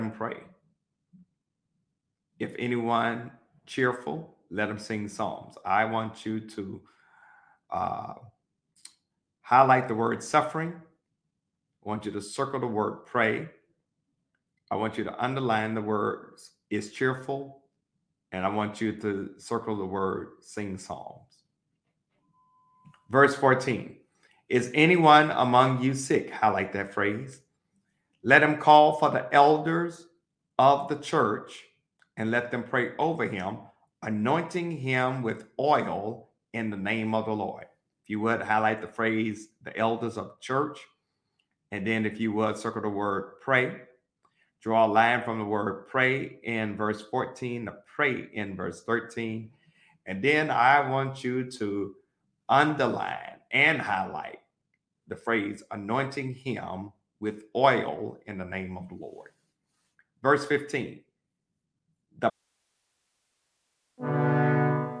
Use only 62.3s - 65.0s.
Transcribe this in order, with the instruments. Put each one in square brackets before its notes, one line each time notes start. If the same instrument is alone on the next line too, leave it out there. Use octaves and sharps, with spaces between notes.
[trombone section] B2 D3 B3